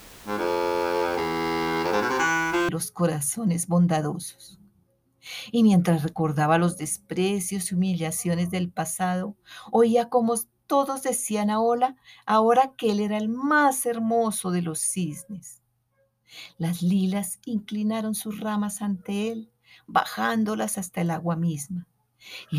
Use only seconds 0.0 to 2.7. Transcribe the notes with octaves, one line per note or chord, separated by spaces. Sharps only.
G#2
F2
E2
F2
G#2
B2
C3
E3
F3